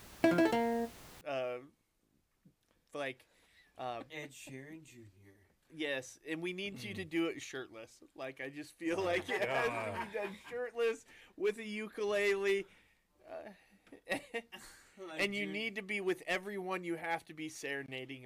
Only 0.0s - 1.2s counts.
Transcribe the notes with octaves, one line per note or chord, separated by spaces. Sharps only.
E4
F3
E4
A4
A#3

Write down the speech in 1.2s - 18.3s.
Uh, like, uh, Ed Sheeran Jr. yes, and we need you Hmm. to do it shirtless. Like I just feel Oh, like it has to be done shirtless with a ukulele. Uh, and you need to be with everyone. You have to be serenading